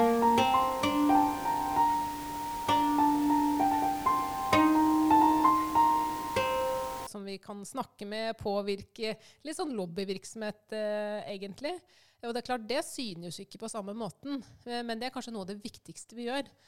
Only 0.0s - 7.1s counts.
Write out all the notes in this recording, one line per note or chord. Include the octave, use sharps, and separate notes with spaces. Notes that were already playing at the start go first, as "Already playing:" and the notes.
Already playing: A#3 A5
A#5
C4
C6
D4
G5
A5
A#5
A#5
D4 A#5
A5
A#5
G5
A5
G5
C6
D#4 C6
A#5
A5
A#5
C6
A#5
C4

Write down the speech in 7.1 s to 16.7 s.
som vi kan snakke med, påvirke. Litt sånn lobbyvirksomhet, uh, egentlig. Og det er klart, det synes ikke på samme måten, men det er kanskje noe av det viktigste vi gjør.